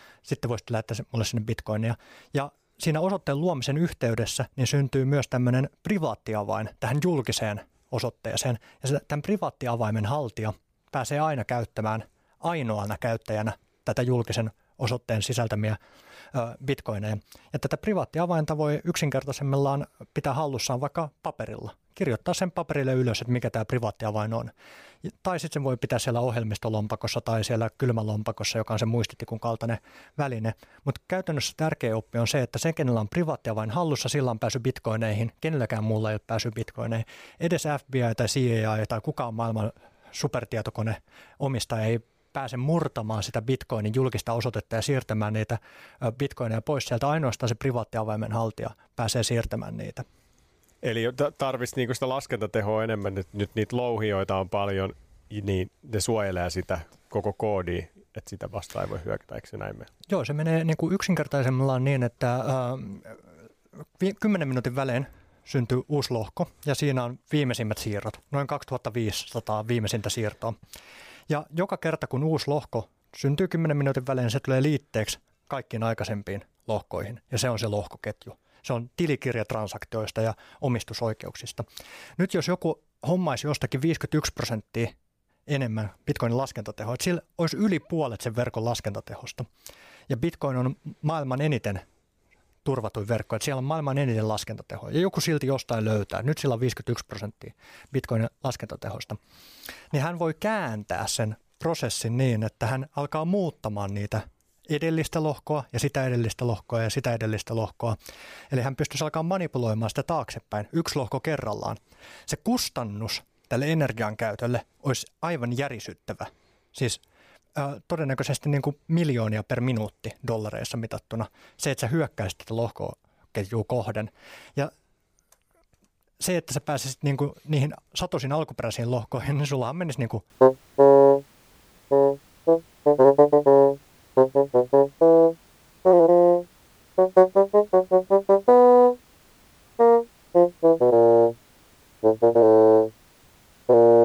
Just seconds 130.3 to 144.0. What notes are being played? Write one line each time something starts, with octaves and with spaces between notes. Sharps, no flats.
C3
C#3
C#3
E3
D3
C3
C#3
D3
D3
C#3
C3
C#3
B2
C#3
E3
F#3
F3
E3
F3
F#3
F#3
G3
G#3
F#3
F#3
G3
G3
B3
A#3
F3
E3
B2
A#2
A2
A#2
A#2
A2
B2
A#2